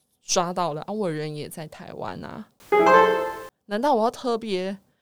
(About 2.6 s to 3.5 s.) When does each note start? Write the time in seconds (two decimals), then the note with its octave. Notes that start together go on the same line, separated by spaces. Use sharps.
2.72 G#4
2.79 E4
2.86 C5
2.94 A4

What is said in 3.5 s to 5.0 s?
难道我要特别